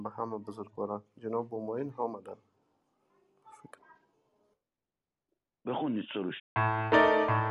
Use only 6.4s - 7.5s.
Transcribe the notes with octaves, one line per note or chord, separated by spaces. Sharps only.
A2
A3 D#4 A#4 D5
A2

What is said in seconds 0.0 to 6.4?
به همه بزرگواران. جناب بوماین آمدن. بخونید سروش